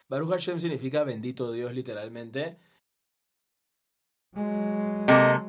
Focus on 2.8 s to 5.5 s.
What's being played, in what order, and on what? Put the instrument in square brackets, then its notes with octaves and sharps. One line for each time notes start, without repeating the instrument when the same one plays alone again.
[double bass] F#3 G#3
[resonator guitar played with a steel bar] C3 A#3 A4 [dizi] D#5